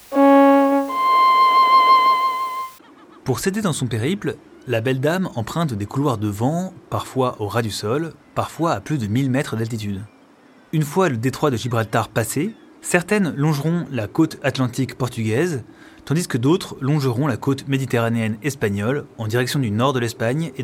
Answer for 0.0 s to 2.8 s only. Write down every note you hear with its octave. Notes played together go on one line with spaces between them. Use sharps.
C#4
C6